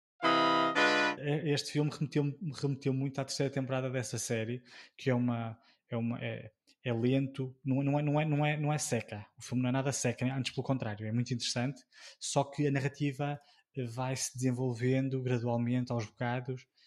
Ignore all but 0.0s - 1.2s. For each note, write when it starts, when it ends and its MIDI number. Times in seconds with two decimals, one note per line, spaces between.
0.22 0.68 48
0.22 0.68 52
0.22 0.68 75
0.22 0.68 77
0.22 0.68 83
0.76 1.09 50
0.76 1.09 56
0.76 1.09 65
0.76 1.09 71